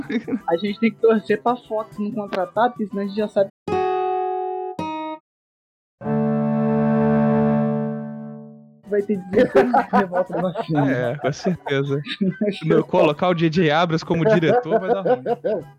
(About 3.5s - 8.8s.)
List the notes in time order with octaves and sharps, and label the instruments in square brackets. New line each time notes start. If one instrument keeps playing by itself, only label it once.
[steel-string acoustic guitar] F#4 G#4
D#4
[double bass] D3 A3